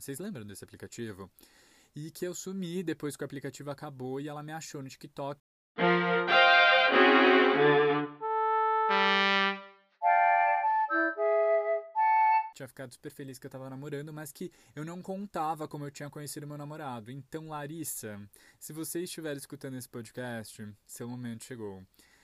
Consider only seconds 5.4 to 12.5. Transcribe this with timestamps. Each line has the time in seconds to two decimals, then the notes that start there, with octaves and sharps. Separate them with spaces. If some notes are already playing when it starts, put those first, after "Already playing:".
5.80 F3 A#4
6.29 C5 D#5 F5 G5
6.92 C4 C#4 E4 F#4 G#4
7.57 D3
8.23 A4
8.90 G3
10.02 D5 F5 G5 A5
10.61 A5
10.90 E4 D5 E6 G6
11.17 G#4 E5
11.96 F#5 A5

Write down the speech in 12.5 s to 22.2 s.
tinha ficado super feliz que eu tava namorando, mas que eu não contava como eu tinha conhecido meu namorado. Então, Larissa, se você estiver escutando esse podcast, seu momento chegou.